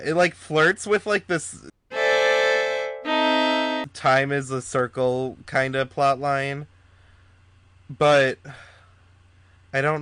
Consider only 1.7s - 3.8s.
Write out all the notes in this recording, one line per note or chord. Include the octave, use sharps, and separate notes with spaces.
A4 C5 D5 E5 G#5
C4 D#4 A4 E5